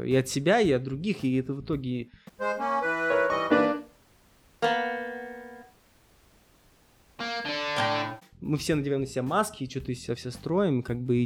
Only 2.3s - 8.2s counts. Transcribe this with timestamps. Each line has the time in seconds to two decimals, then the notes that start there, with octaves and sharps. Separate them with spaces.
2.41 G#3 C5
2.59 A#3 C#4
2.82 E3 B4
3.10 A#4 C#5
3.30 E3 G3 D#5 C#6
3.50 E3 A#3 D4 B4 D5
4.62 A#3 B3
7.20 A#3
7.45 D3 D4
7.76 A2 B3 G5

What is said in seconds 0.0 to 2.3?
И от себя, и от других, и это в итоге